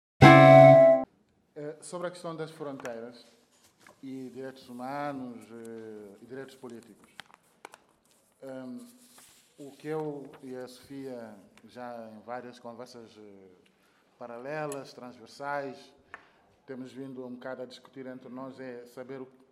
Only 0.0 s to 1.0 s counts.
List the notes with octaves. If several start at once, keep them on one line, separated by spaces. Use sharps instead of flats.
C#3 C4 E4 D5 E5 F#5